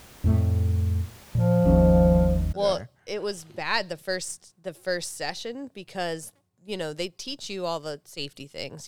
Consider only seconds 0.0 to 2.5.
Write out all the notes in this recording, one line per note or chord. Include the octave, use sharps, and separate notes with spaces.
F2 A2 A3
A#2 F3
G1 D#2 C#4